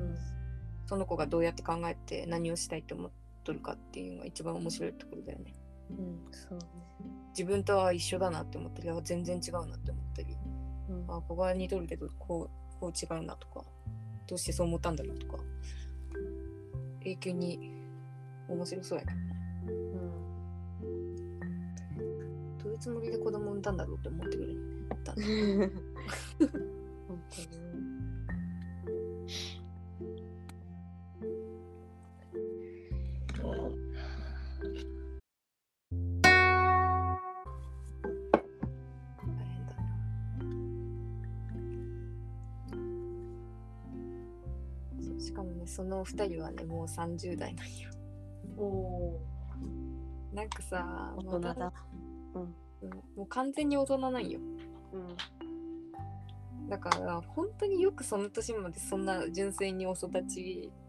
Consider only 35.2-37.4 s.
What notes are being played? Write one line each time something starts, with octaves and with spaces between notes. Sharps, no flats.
F2
F#4